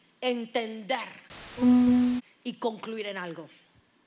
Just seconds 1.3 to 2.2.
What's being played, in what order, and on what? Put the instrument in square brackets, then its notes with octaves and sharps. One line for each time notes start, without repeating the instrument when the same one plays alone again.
[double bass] B3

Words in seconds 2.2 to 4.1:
y concluir en algo.